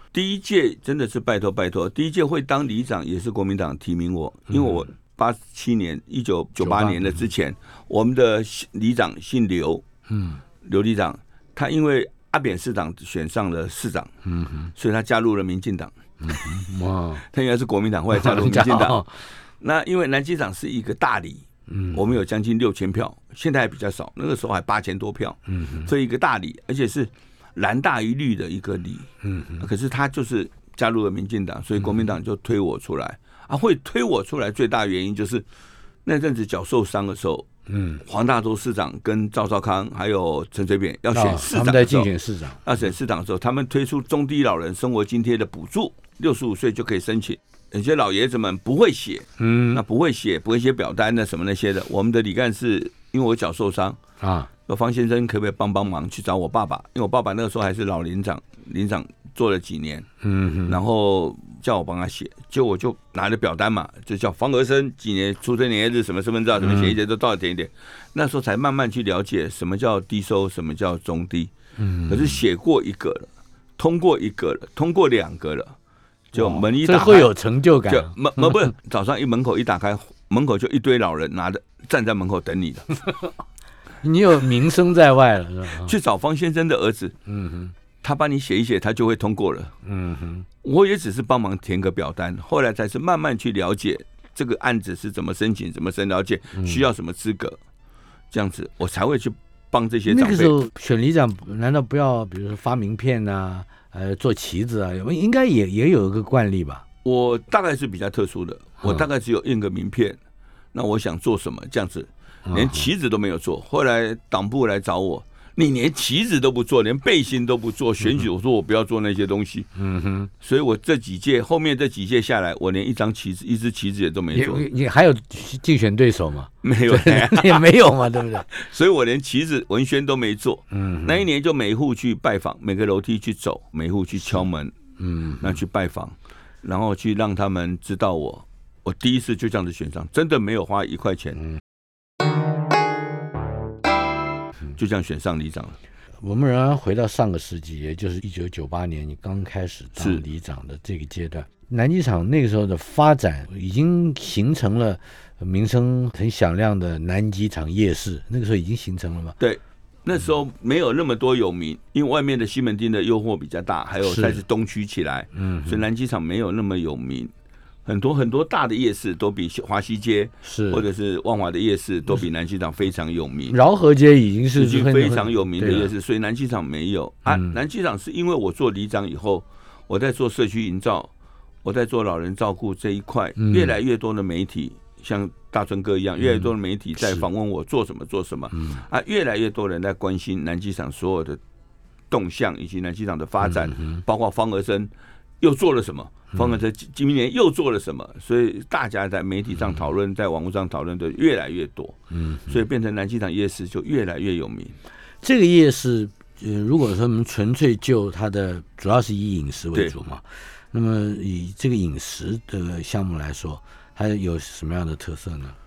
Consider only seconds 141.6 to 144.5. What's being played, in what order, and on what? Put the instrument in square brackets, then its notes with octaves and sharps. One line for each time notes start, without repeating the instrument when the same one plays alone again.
[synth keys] D3 D#3 [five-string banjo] F#4
[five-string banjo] F#4 G#4
[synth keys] D2 A2
[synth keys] D2 E6 C7 [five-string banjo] G3 E4 G5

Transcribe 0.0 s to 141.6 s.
第一届真的是拜托拜托，第一届会当里长也是国民党提名我，因为我八七年一九九八年的之前，我们的里长姓刘，嗯刘里长，他因为阿扁市长选上了市长，嗯哼，所以他加入了民进党，哇， 他原来是国民党，后来加入民进党。那因为南机长是一个大里，嗯。我们有将近六千票，现在还比较少，那个时候还八千多票，嗯哼。所以一个大里，而且是蓝大于绿的一个里。嗯哼。可是他就是加入了民进党，所以国民党就推我出来、啊。会推我出来最大原因就是那阵子脚受伤的时候，嗯，黄大洲市长跟赵少康还有陈水扁要选啊市他们在竞选市长，要选市长的时候，他们推出中低老人生活津贴的补助，六十五岁就可以申请。有些老爷子们不会写，嗯那不会写，不会写表单的什么那些的。我们的李干事因为我脚受伤，啊，说方先生可不可以帮帮忙去找我爸爸？因为我爸爸那个时候还是老领长，领长做了几年，嗯哼，然后叫我帮他写，就我就拿着表单嘛，就叫方和生几年出生年月日、什么身份证什么写一写，都到了点一点。那时候才慢慢去了解什么叫低收，什么叫中低。嗯可是写过一个了，通过一个了，通过两个了，就门一打会有成就感就门门不是早上一门口一打开，门口就一堆老人拿着站在门口等你的，你有名声在外了，是吧？去找方先生的儿子，嗯哼，他帮你写一写，他就会通过了。嗯哼，我也只是帮忙填个表单，后来才是慢慢去了解这个案子是怎么申请，怎么申了解，嗯需要什么资格，这样子我才会去帮这些长辈那个时。候选里长，难道不要比如说发名片啊、呃，做旗子啊？有没有应该也也有一个惯例吧？我大概是比较特殊的，我大概只有印个名片，那我想做什么这样子，连旗子都没有做。后来党部来找我。你连旗子都不做，连背心都不做，选举我说我不要做那些东西。嗯哼，所以我这几届后面这几届下来，我连一张旗子、一支旗子也都没做。你你还有竞选对手吗？没有，也没有嘛，对不对？所以我连旗子、文宣都没做。嗯，那一年就每户去拜访，每个楼梯去走，每户去敲门。嗯，那去拜访，然后去让他们知道我。我第一次就这样子选上，真的没有花一块钱，